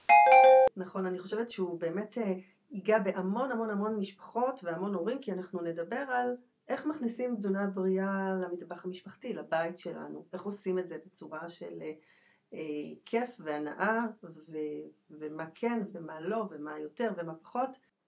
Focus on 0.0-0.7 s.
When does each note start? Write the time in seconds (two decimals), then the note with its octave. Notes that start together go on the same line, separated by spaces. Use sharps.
0.09 F5 G#5
0.26 C5
0.32 G5
0.44 C5